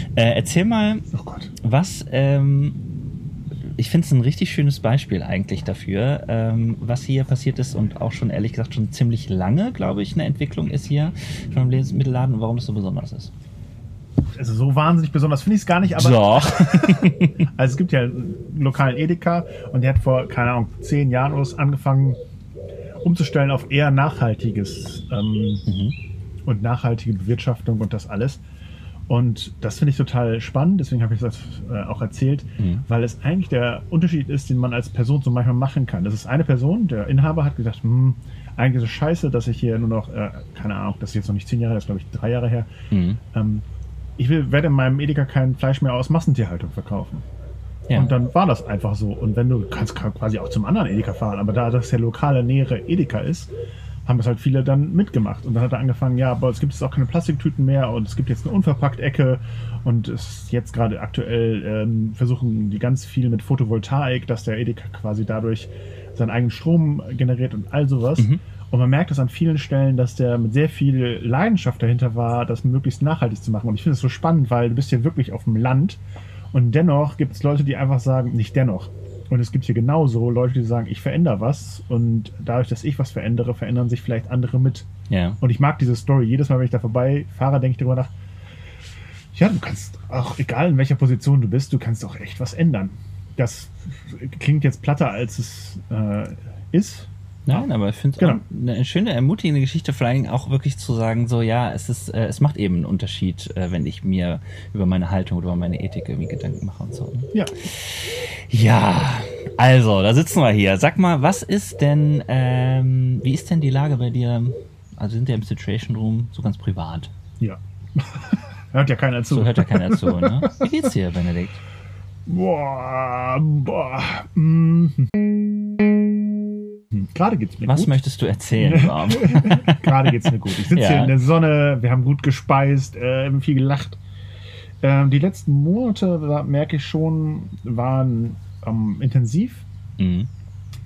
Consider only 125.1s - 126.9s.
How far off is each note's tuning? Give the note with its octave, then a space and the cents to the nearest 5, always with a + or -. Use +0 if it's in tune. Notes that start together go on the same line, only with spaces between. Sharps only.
G#3 +0
G#3 +5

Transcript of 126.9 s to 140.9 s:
gerade geht's mir Was gut. Was möchtest du erzählen, Bob? gerade geht's mir gut. Ich sitze ja. hier in der Sonne, wir haben gut gespeist, äh, viel gelacht. Ähm, die letzten Monate, merke ich schon, waren ähm, intensiv. Mhm.